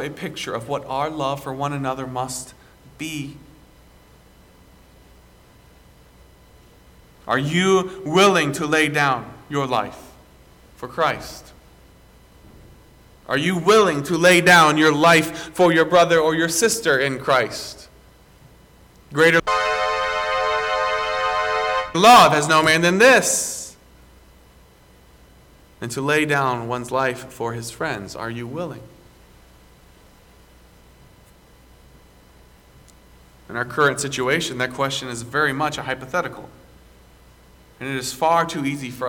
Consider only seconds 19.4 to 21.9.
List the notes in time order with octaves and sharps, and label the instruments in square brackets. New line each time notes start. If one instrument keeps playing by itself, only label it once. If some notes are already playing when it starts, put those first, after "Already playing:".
[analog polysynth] A4 C5 D#5 F#5 C6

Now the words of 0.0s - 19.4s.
a picture of what our love for one another must be. Are you willing to lay down your life for Christ? Are you willing to lay down your life for your brother or your sister in Christ? Greater